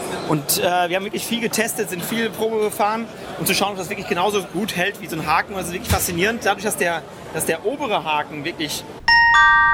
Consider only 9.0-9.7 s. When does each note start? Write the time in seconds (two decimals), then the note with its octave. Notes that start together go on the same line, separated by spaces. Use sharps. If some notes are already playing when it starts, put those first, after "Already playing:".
9.08 A#5 A#6
9.34 D6 G6